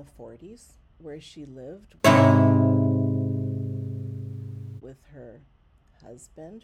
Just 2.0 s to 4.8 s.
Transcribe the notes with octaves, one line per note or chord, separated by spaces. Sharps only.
G#2 C3 E4 C#5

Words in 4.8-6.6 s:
with her husband,